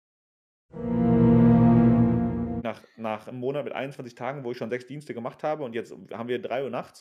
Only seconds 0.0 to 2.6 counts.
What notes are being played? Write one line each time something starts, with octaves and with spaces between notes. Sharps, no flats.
A#1 E2 B2 E3 F3 A#3